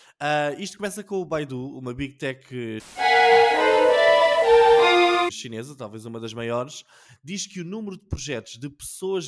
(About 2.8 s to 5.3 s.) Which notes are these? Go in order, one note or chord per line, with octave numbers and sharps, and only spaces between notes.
A#4 F5 F#5 G#5 B6
D#4 A4 B4 C5
D5 E5 B5
A#4 G5 A5
F4 D6 D#6